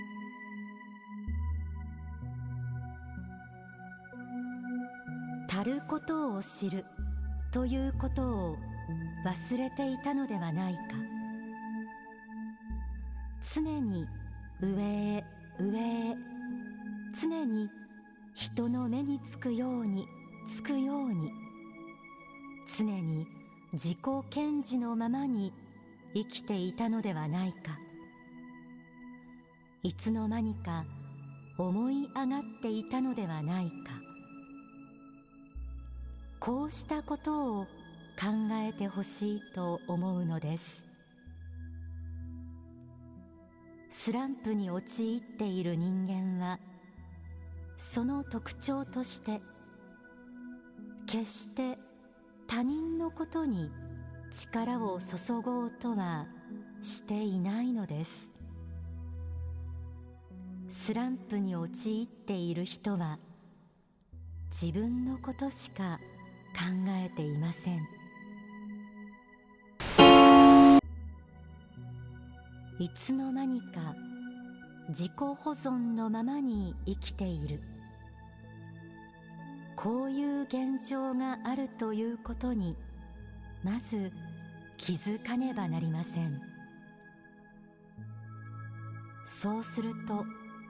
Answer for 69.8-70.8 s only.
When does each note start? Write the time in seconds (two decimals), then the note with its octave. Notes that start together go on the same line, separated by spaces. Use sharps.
69.98 C#4 F4 A4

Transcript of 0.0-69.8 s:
足ることを知るということを忘れていたのではないか。常に上へ上へ。常に人の目につくようにつくように。常に自己顕示のままに生きていたのではないか。いつの間にか思い上がっていたのではないか。こうしたことを考えてほしいと思うのです。スランプに陥っている人間はその特徴として決して他人のことに力を注ごうとはしていないのです。スランプに陥っている人は自分のことしか考えていません。